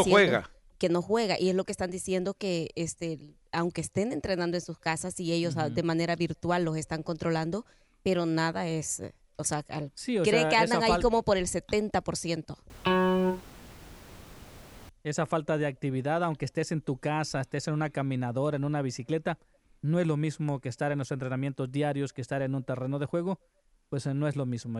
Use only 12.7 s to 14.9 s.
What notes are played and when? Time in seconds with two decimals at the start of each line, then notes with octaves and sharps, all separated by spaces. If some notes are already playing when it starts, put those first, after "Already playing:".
12.86 F#3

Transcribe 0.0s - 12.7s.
juega. Que no juega. Y es lo que están diciendo que este aunque estén entrenando en sus casas y ellos ah, de manera virtual los están controlando, pero nada es. O sea, cree que andan ahí como por el 70%.